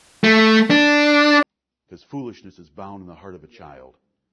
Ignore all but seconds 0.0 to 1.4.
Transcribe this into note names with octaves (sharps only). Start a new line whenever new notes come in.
A3
D4